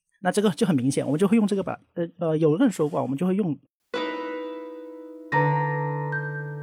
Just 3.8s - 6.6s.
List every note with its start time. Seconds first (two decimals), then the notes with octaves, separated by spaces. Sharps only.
3.94 D#4 E4 B4
5.32 D3 B4 A#5 A#6
6.12 G6